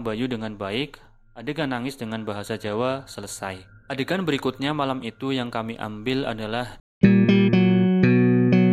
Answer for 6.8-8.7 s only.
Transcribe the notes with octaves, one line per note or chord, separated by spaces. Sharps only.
A#2 G3
G3
F#3
B2
F#3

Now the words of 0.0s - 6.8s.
Bayu dengan baik, adegan nangis dengan bahasa Jawa selesai. Adegan berikutnya malam itu yang kami ambil adalah